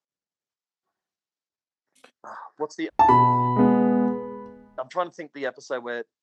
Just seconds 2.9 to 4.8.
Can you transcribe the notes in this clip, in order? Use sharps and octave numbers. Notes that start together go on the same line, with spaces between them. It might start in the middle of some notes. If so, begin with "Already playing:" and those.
A5
B2 B5
G#3 B3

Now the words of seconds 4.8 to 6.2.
I'm trying to think the episode where